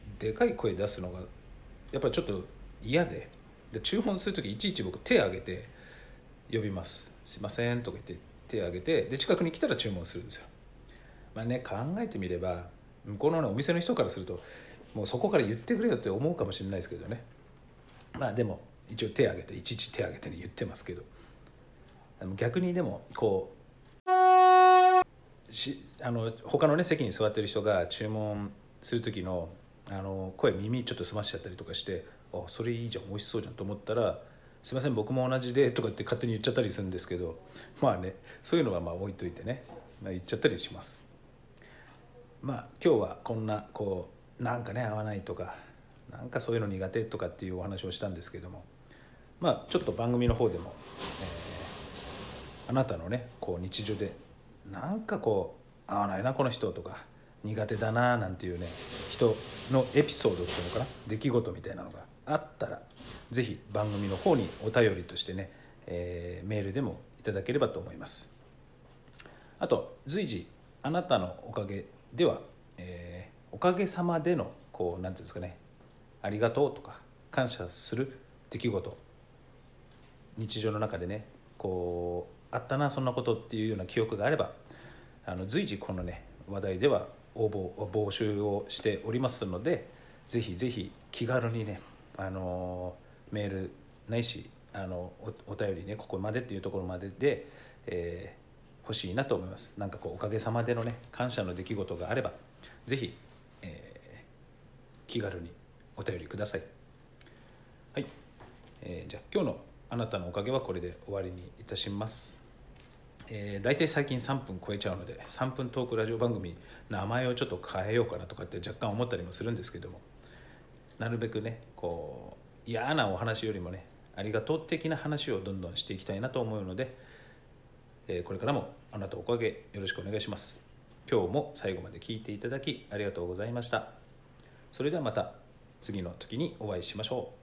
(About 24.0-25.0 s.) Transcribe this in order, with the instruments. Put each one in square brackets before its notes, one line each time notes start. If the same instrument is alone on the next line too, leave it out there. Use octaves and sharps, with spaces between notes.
[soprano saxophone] F#4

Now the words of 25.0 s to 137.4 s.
うしあの他のね席に座ってる人が注文する時のあの声耳ちょっと澄ましちゃったりとかしてあそれいいじゃん美味しそうじゃんと思ったら「すいません僕も同じで」とかって勝手に言っちゃったりするんですけどまあねそういうのはまあ置いといてね、まあ、言っちゃったりします。まあ今日はこんなこうなんかね合わないとかなんかそういうの苦手とかっていうお話をしたんですけどもまあちょっと番組の方でも、えー、あなたのねこう日常でなんかこう合わないなこの人とか苦手だななんていうね人のエピソードっていうのかな出来事みたいなのがあったら是非番組の方にお便りとしてね、えー、メールでもいただければと思います。あと随時あなたのおかげでは、えーおかげさまでのこうなんていうんですかねありがとうとか感謝する出来事日常の中でねこうあったなそんなことっていうような記憶があればあの随時このね話題では応募募集をしておりますのでぜひぜひ気軽にねあのメールないしあのおお便りねここまでっていうところまでで、えー欲しいなと思います。なんかこうおかげさまでのね感謝の出来事があればぜひ、えー気軽にお便りください。はい、えーじゃあ今日のあなたのおかげはこれで終わりにいたします。えー大体最近3分超えちゃうので3分トークラジオ番組 名前をちょっと変えようかなとかって若干思ったりもするんですけどもなるべくねこう嫌なお話よりもねありがとう的な話をどんどんしていきたいなと思うので、えーこれからもあなたおかげよろしくお願いします。今日も最後まで聞いていただきありがとうございました。それではまた次の時にお会いしましょう。